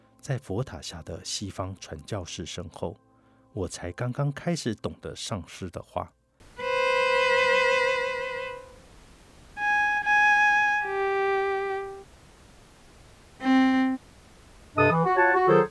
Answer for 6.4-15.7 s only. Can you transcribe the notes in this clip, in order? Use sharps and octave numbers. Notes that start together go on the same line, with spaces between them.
B4 C5
G#5
G#5
G4
C4
G2 C3 D4 A4 D#5 D#6
E3
F#4
F4 F#4 C#5 F#5 A5
F#4
D#3 F#3 F4 G#4 A4 C5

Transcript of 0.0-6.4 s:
在佛塔下的西方传教士身后，我才刚刚开始懂得上师的话，